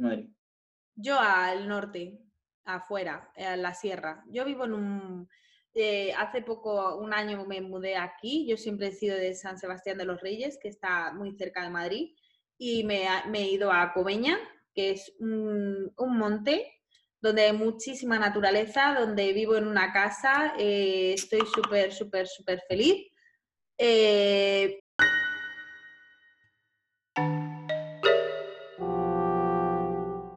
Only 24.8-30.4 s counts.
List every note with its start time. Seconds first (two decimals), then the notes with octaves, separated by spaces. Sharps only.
24.99 F#6 A#6
27.16 D#3 D4 F#5 A5
27.69 D#5
28.03 G4 G#4 A#4 C#5 D5 E5
28.80 B1 F3 F#4 G4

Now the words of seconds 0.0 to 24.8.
Madrid? Yo al norte, afuera, en la sierra. Yo vivo en un... Eh, hace poco, un año me mudé aquí. Yo siempre he sido de San Sebastián de los Reyes, que está muy cerca de Madrid. Y me, me he ido a Cobeña, que es un, un, monte donde hay muchísima naturaleza, donde vivo en una casa. Eh, estoy súper, súper, súper feliz. Eh,